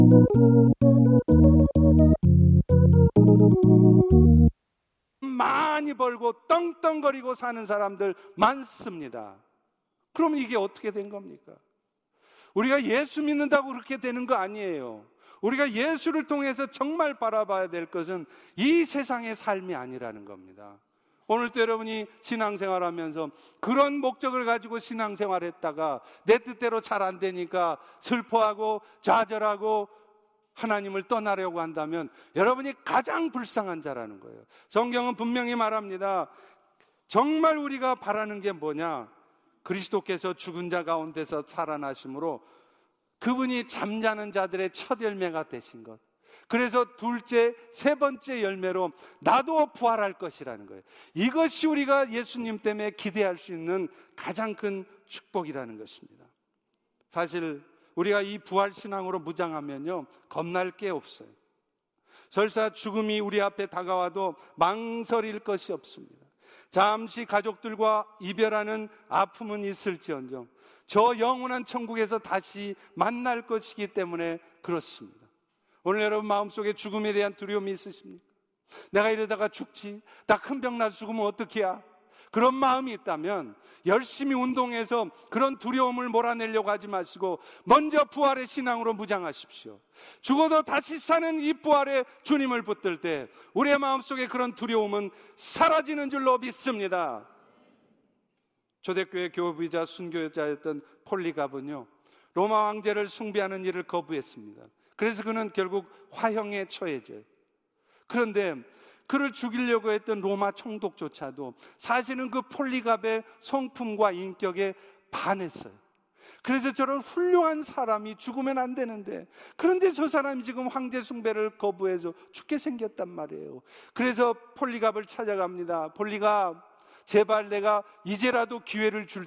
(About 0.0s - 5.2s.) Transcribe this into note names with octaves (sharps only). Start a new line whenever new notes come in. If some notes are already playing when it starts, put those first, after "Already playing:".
Already playing: A#2 F3 B3 D#4
B4
G#4
B2 A#3 C#4 A#4
B2 A#3 C#4 C#5
B4
D#2 D#3 A#3 D#4 B4
C#5
C#5
D#2 D#3 A#3 D#4 C#5
D#5
F2 C#3 F3
F2 C#3 F3 B4
A#4
A#2 F3 G#3 D#4 G#4
G#4
G#4
F#4
A#2 F3 G#3 D#4
D#2 D#3 A#3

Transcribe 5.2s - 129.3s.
많이 벌고 떵떵거리고 사는 사람들 많습니다. 그럼 이게 어떻게 된 겁니까? 우리가 예수 믿는다고 그렇게 되는 거 아니에요. 우리가 예수를 통해서 정말 바라봐야 될 것은 이 세상의 삶이 아니라는 겁니다. 오늘도 여러분이 신앙생활 하면서 그런 목적을 가지고 신앙생활 했다가 내 뜻대로 잘안 되니까 슬퍼하고 좌절하고 하나님을 떠나려고 한다면 여러분이 가장 불쌍한 자라는 거예요. 성경은 분명히 말합니다. 정말 우리가 바라는 게 뭐냐? 그리스도께서 죽은 자 가운데서 살아나심으로 그분이 잠자는 자들의 첫 열매가 되신 것. 그래서 둘째, 세 번째 열매로 나도 부활할 것이라는 거예요. 이것이 우리가 예수님 때문에 기대할 수 있는 가장 큰 축복이라는 것입니다. 사실 우리가 이 부활 신앙으로 무장하면요, 겁날 게 없어요. 설사 죽음이 우리 앞에 다가와도 망설일 것이 없습니다. 잠시 가족들과 이별하는 아픔은 있을지언정 저 영원한 천국에서 다시 만날 것이기 때문에 그렇습니다. 오늘 여러분 마음속에 죽음에 대한 두려움이 있으십니까? 내가 이러다가 죽지. 나큰병 나서 죽으면 어떡해야? 그런 마음이 있다면 열심히 운동해서 그런 두려움을 몰아내려고 하지 마시고 먼저 부활의 신앙으로 무장하십시오. 죽어도 다시 사는 이 부활의 주님을 붙들 때 우리의 마음속에 그런 두려움은 사라지는 줄로 믿습니다. 초대교회 교부이자 순교자였던 폴리갑은요, 로마 왕제를 숭배하는 일을 거부했습니다. 그래서 그는 결국 화형에 처해져요. 그런데 그를 죽이려고 했던 로마 총독조차도 사실은 그 폴리갑의 성품과 인격에 반했어요. 그래서 저런 훌륭한 사람이 죽으면 안 되는데 그런데 저 사람이 지금 황제 숭배를 거부해서 죽게 생겼단 말이에요. 그래서 폴리갑을 찾아갑니다. 폴리갑 제발 내가 이제라도 기회를 줄